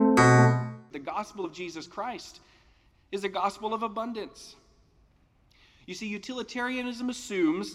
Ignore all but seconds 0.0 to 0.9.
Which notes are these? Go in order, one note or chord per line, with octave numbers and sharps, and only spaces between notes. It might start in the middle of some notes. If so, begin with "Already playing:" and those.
Already playing: A3 C4
B2
A3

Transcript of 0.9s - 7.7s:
the gospel of Jesus Christ is a gospel of abundance. You see, utilitarianism assumes